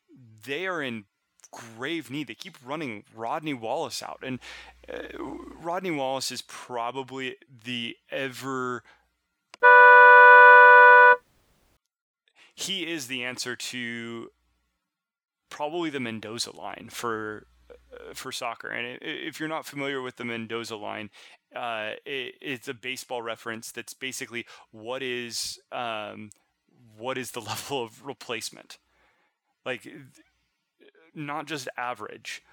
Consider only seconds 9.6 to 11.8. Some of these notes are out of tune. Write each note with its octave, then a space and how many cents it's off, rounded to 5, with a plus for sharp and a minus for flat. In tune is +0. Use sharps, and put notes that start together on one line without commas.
B4 +0 D5 +0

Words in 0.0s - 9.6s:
they are in grave need. They keep running Rodney Wallace out, and uh, Rodney Wallace is probably the ever.